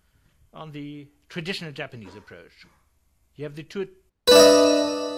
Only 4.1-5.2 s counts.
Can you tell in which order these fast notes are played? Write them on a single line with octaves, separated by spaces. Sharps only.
B4 D4 E5 D#5